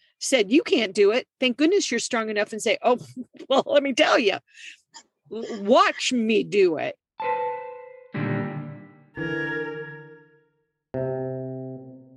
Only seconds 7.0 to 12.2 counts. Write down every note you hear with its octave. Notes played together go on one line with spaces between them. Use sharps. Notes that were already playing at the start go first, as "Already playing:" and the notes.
B4 C5 A5
A#2 D3 D#3 G3 A#3
D3 E3 A#4 G#6
C3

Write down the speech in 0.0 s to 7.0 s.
said you can't do it. Thank goodness you're strong enough and say oh well let me tell you watch me do it.